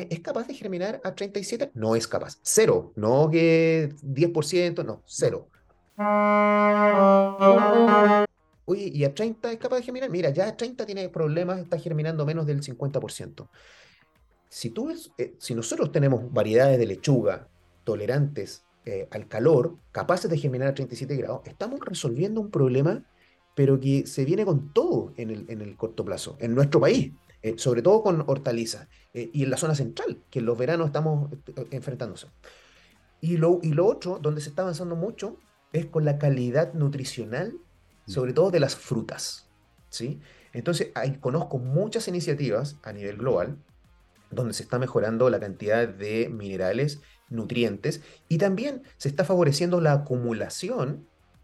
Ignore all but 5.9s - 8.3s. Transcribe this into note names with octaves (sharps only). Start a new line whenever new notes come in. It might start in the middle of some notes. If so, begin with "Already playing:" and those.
G#3
G3
G3
A#3
G#3
A#3
G#3
G#3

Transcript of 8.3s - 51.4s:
Oye, ¿y a 30 es capaz de germinar? Mira, ya a 30 tiene problemas, está germinando menos del 50%. Si, tú, ves, eh, si nosotros tenemos variedades de lechuga tolerantes eh, al calor, capaces de germinar a 37 grados, estamos resolviendo un problema, pero que se viene con todo en el, en el corto plazo, en nuestro país, eh, sobre todo con hortalizas y en la zona central, que en los veranos estamos eh, enfrentándose. Y lo, y lo otro, donde se está avanzando mucho, es con la calidad nutricional, sobre todo de las frutas. ¿sí? Entonces, ahí conozco muchas iniciativas a nivel global donde se está mejorando la cantidad de minerales, nutrientes, y también se está favoreciendo la acumulación